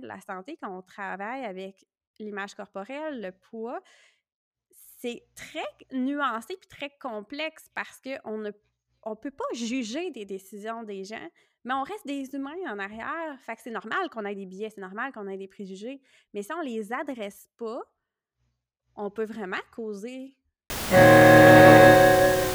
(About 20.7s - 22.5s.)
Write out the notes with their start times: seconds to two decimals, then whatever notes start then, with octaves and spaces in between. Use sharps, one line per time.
20.91 A#2 D#3 F#4 C5 C#5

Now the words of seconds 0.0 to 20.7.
de la santé quand on travaille avec l'image corporelle, le poids c'est très nuancé puis très complexe parce qu'on ne on peut pas juger des décisions des gens, mais on reste des humains en arrière. Fait que c'est normal qu'on ait des biais, c'est normal qu'on ait des préjugés. Mais si on les adresse pas, on peut vraiment causer,